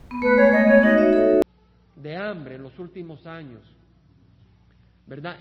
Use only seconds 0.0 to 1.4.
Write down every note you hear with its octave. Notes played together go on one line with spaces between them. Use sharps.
B3
A3 B4
G#3 C#5
A3 D#5
B3 C#5
D#4 F#4 D#5
C#5 E5
A4 C#5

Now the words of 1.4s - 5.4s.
de hambre en los últimos años. ¿Verdad?